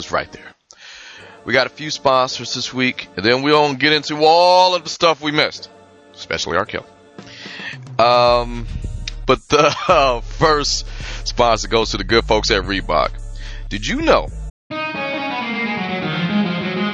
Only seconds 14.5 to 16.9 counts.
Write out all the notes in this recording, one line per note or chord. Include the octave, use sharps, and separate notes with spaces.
D#4
C#4
D#4
C#4
B3
A#3
A#3
G#3
F#3
F#3
D#3
F3
G#3
F3
F#3
G#3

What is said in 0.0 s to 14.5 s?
is right there. We got a few sponsors this week, and then we'll get into all of the stuff we missed, especially our kill. Um, but the uh, first sponsor goes to the good folks at Reebok. Did you know,